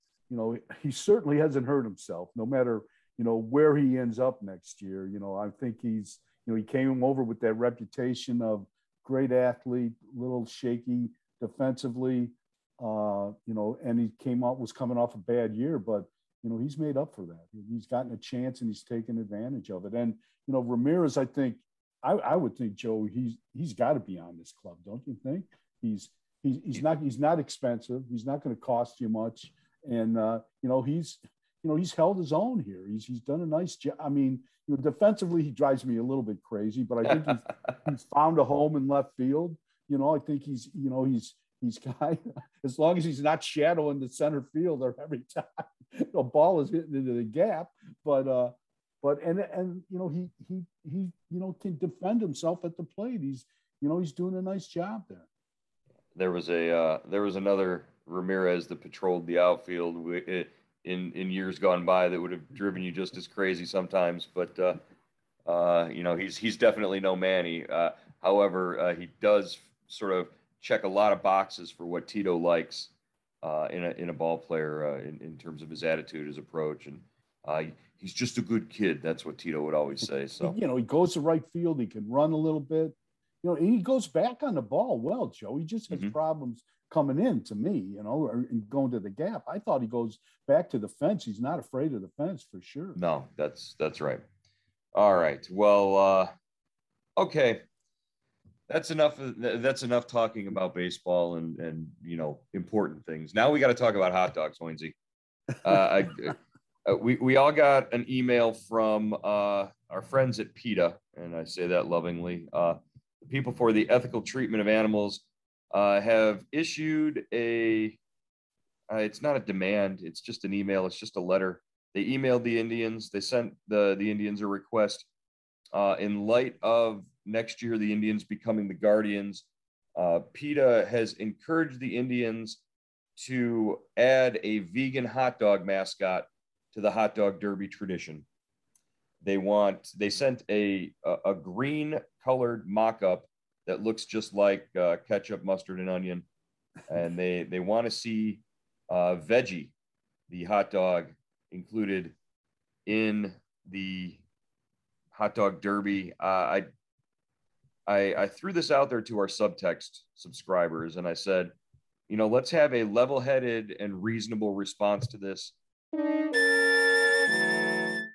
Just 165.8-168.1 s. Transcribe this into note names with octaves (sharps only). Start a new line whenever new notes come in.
D4 D#4
C#4 A#4 A6
E3 F#3 A3